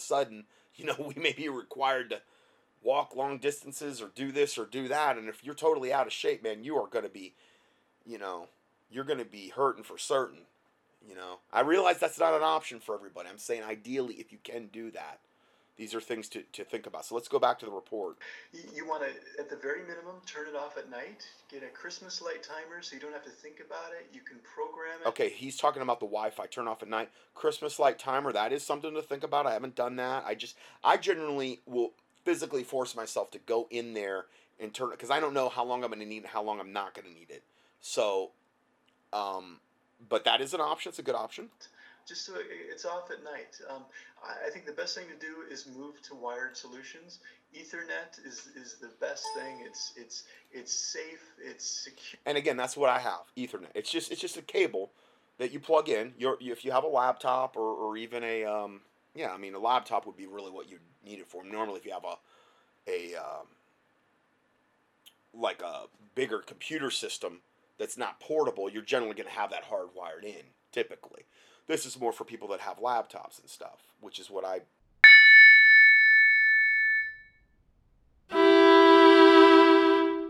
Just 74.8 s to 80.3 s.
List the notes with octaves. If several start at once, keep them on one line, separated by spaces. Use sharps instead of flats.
A6 C#7
E4 G4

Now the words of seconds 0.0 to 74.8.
a sudden, you know, we may be required to walk long distances or do this or do that. And if you're totally out of shape, man, you are going to be, you know, you're going to be hurting for certain. You know, I realize that's not an option for everybody. I'm saying ideally, if you can do that, these are things to, to think about. So let's go back to the report. You, want to, at the very minimum, turn it off at night. Get a Christmas light timer so you don't have to think about it. You can program it. Okay, he's talking about the Wi-Fi turn off at night. Christmas light timer. That is something to think about. I haven't done that. I just, I generally will physically force myself to go in there and turn it because I don't know how long I'm going to need and how long I'm not going to need it. So, um, but that is an option. It's a good option. Just so it's off at night. Um, I think the best thing to do is move to wired solutions. Ethernet is, is the best thing. It's it's it's safe. It's secure. And again, that's what I have. Ethernet. It's just it's just a cable that you plug in. Your if you have a laptop or, or even a um, yeah, I mean a laptop would be really what you need it for. Normally, if you have a a um, like a bigger computer system that's not portable, you're generally going to have that hardwired in. Typically, this is more for people that have laptops and stuff, which is what I